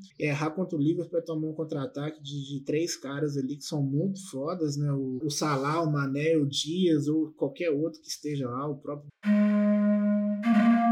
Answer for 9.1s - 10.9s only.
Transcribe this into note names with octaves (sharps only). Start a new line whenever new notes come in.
G#3
A#3
G#3
A#3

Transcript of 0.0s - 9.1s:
Errar contra o Liverpool é tomar um contra-ataque de, de, três caras ali que são muito fodas, né? O, o Salah, o Mané, o Dias ou qualquer outro que esteja lá, o próprio